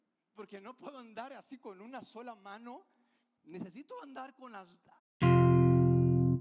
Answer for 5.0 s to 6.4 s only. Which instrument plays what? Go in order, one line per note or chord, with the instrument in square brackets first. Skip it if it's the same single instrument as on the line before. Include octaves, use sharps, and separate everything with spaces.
[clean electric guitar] F2 C3 F4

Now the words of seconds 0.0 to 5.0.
Porque no puedo andar así con una sola mano necesito andar con las,